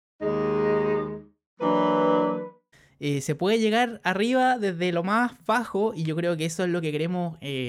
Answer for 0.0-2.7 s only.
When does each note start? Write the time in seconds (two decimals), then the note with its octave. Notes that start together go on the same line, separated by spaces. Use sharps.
0.21 D#2 G#3 D#4
1.61 E3 F#3 A#3 D4 B4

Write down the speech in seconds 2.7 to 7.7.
se puede llegar arriba desde lo más bajo y yo creo que eso es lo que queremos